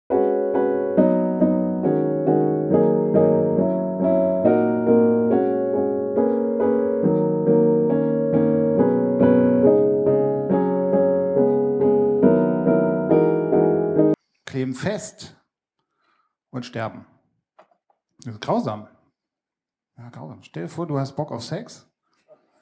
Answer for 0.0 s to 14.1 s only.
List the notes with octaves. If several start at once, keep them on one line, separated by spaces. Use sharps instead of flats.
G#3 C#4 F#4 B4
G#3 C#4 F#4 B4
F#3 B3 D#4
F#3 B3 D#4
D#3 G#3 C#4 F#4
D#3 G#3 C#4 F#4
D#3 F#3 A#3 D#4 G#4
D#3 F#3 A#3 D#4 G#4
F#3 C#4 E4
F#3 C#4 E4
A#2 A#3 D#4 F#4 A#4
A#2 A#3 D#4 F#4 A#4
G#3 C#4 F#4
G#3 C#4 F#4
A#3 C#4 G#4 B4
A#3 C#4 G#4 B4
D#3 F#3 A#3
D#3 F#3 A#3
D#3 A#3 C#4
D#3 A#3 C#4
B2 F#3 C#4 G#4 B4
B2 F#3 C#4 G#4 B4
C#3 G#3 D#4
C#3 G#3 D#4
F#3 C#4 G#4
F#3 C#4 G#4
C#3 G#3 B3
C#3 G#3 B3
D#3 F#3 B3 E4 A#4
D#3 F#3 B3 E4 A#4
E3 G#3 D#4 F#4 A#4
E3 G#3 D#4 F#4 A#4
D#3 G#3 D#4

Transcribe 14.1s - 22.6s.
kleben fest und sterben. Das ist grausam. Ja, grausam. Stell dir vor, du hast Bock auf Sex.